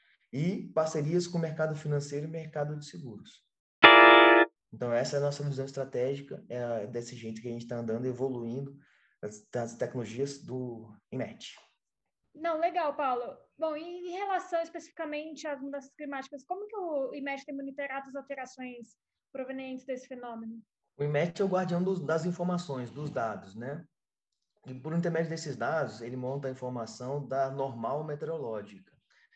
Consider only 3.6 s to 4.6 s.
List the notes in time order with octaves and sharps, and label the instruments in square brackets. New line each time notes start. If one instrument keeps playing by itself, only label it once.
[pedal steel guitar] E4 F4 G#4 A#4 D5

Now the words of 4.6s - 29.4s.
Então, essa é a nossa visão estratégica, é desse jeito que a gente está andando, evoluindo as, as tecnologias do IMET. Não, legal, Paulo. Bom, em relação especificamente às mudanças climáticas, como que o IMET tem monitorado as alterações provenientes desse fenômeno? O IMET é o guardião dos, das informações, dos dados, né? E por intermédio desses dados, ele monta a informação da normal meteorológica,